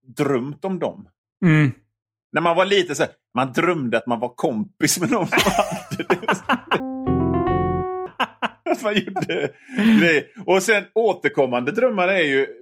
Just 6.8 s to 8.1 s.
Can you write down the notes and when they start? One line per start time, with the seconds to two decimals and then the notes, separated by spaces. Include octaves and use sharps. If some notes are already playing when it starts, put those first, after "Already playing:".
Already playing: C4
7.07 F2 C3 D#3 F#4
7.20 E4
7.34 F4
7.47 F1 F2 D3 F3 F#4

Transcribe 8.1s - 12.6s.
Att man gjorde grejer. Och sen återkommande drömmar är ju